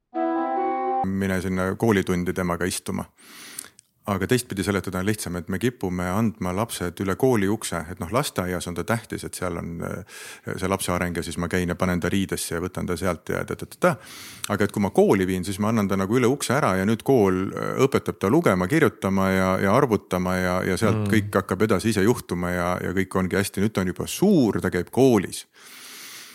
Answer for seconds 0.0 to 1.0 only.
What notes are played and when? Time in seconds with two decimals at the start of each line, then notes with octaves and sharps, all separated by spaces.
0.14 B3 E4
0.35 C4
0.56 F#4